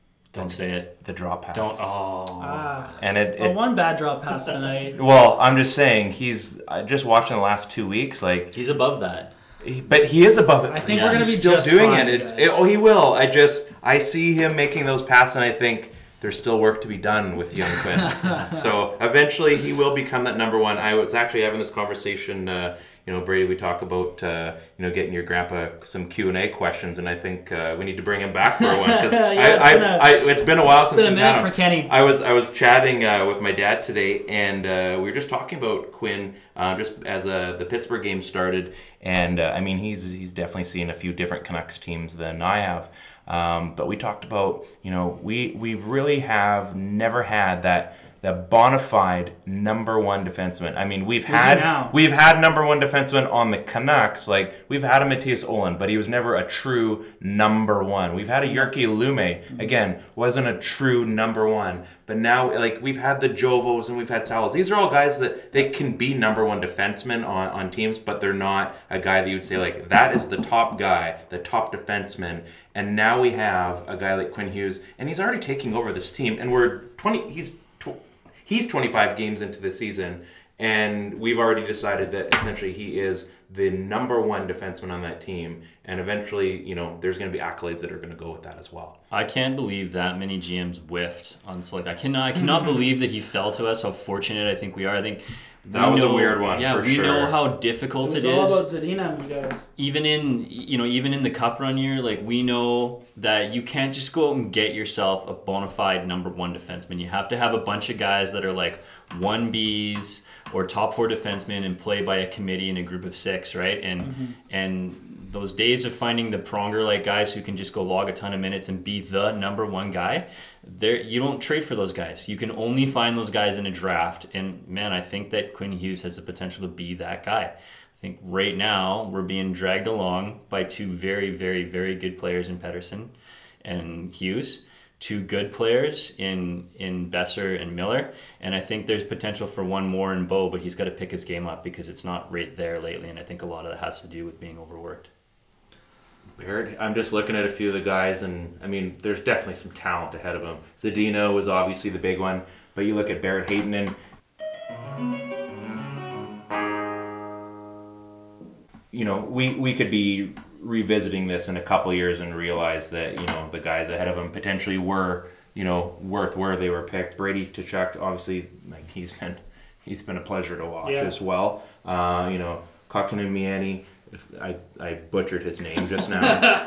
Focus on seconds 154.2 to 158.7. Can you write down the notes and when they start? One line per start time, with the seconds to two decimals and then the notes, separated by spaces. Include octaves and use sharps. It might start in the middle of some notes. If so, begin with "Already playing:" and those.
154.40 D#5
154.55 E5
154.69 A#2
154.84 C#3
154.98 B3
155.12 C#5
155.31 G4
155.48 G#2
155.63 A2
155.77 C#3
155.97 F#4
156.11 G#2
156.50 G#2 D#4 G4 G#4